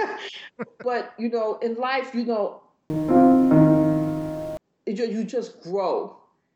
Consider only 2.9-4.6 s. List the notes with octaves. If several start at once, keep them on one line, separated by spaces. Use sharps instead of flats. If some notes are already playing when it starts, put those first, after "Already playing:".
Already playing: D#3
C4 F4
D#3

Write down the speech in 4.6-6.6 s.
you just grow